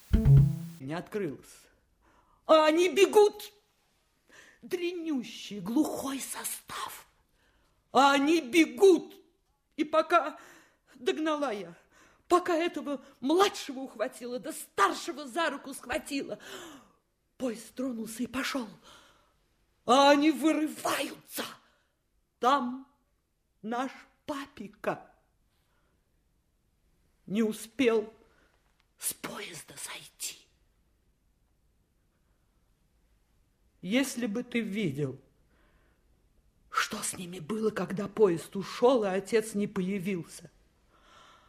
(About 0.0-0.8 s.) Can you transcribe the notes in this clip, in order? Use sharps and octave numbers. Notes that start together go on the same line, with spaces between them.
A3
C#3
E3